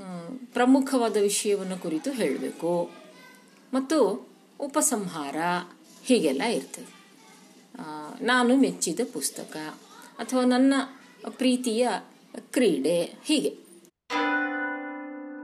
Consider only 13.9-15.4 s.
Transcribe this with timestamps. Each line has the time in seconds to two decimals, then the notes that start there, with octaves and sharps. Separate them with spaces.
14.10 B3 C4 D4 B4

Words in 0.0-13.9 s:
ಪ್ರಮುಖವಾದ ವಿಷಯವನ್ನು ಕುರಿತು ಹೇಳಬೇಕು. ಮತ್ತು ಉಪಸಂಹಾರ. ಹೀಗೆಲ್ಲ ಇರ್ತದೆ. ನಾನು ಮೆಚ್ಚಿದ ಪುಸ್ತಕ ಅಥವಾ ನನ್ನ ಪ್ರೀತಿಯ ಕ್ರೀಡೆ ಹೀಗೆ.